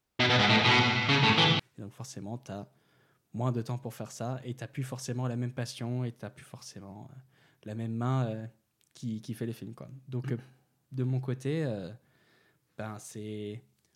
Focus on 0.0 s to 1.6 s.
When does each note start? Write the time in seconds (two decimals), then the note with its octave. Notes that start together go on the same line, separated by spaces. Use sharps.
0.20 B2
0.30 B2
0.39 G#2
0.50 A2
0.65 B2
1.09 C#3
1.23 A2
1.38 E3